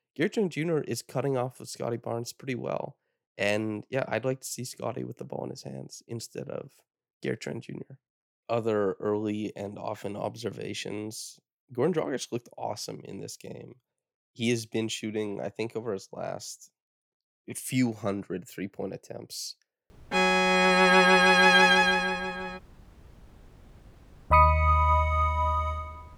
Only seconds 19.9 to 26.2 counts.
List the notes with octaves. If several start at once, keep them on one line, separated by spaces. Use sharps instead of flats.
F#3 G#5
D#2 D#5 B5 D#6 C#7